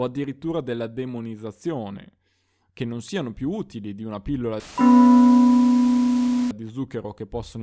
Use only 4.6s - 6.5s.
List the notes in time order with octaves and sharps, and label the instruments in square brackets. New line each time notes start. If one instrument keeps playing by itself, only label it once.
[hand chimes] B3 C#4 B5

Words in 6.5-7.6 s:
di zucchero che possono